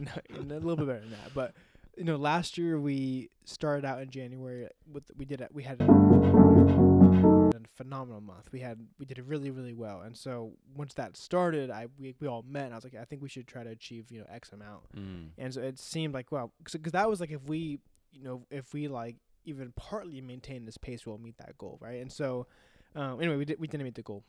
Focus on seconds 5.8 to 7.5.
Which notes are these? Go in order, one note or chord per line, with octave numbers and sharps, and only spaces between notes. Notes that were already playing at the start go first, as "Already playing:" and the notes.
Already playing: G1
G2 D3 A3
F#1
F#2 D3 A3
F#1
F#2 F#3
F#2
D#3 A3 D#4 A4